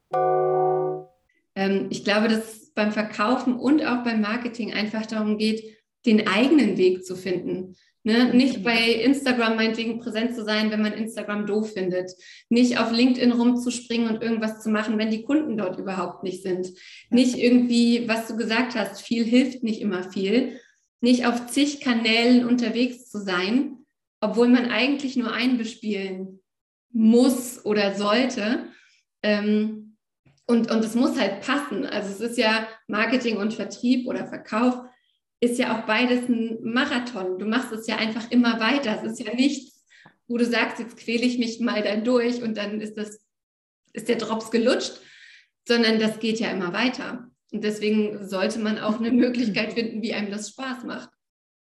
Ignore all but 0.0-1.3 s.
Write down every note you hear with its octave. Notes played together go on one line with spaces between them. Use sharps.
D#3 F#4 C5 F#5 D6